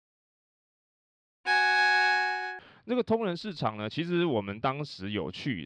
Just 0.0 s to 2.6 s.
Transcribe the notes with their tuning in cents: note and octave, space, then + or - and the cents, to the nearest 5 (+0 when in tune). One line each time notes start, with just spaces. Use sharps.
F#4 +0 G#5 +0